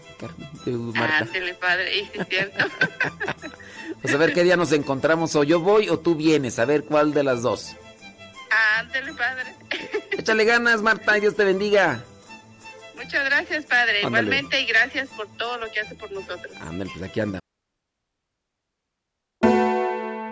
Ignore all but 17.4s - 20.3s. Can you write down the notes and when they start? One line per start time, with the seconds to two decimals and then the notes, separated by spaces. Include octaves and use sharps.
19.43 A3 F#4 B4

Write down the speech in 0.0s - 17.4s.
Carmen. Marta. Ándele, padre, es cierto. Pues a ver qué día nos encontramos. O yo voy o tú vienes. A ver cuál de las dos. Ándele, padre. Échale ganas, Marta, y Dios te bendiga. Muchas gracias, padre. Ándale. Igualmente, y gracias por todo lo que hace por nosotros. Ándale, pues aquí andamos.